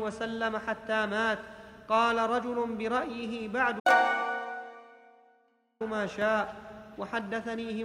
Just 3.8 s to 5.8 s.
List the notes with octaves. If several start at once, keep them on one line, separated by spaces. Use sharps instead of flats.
A#3 C4 F#5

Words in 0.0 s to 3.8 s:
وسلم حتى مات. قال رجل برأيه بعد